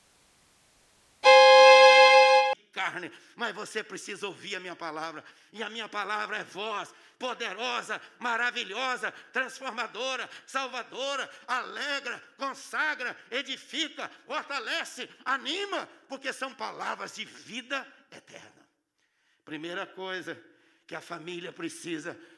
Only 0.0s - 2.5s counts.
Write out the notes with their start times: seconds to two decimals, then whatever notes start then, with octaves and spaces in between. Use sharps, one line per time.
1.24 C5 G#5